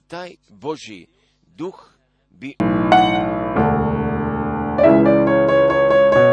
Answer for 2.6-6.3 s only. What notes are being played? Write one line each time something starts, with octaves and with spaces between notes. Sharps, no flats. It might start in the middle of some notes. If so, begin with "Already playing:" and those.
Already playing: B1 A2 E3
F#5
E1 D2 D3
D5
C#2 C#3 E3 E5
D5
C#5
C#5
C#5
C#5
B2 C#5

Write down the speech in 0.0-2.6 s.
taj Boži duh bi